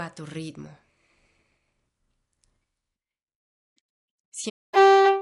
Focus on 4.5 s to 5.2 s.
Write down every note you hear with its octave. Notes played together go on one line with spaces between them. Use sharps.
G4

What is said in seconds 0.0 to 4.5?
a tu ritmo. Si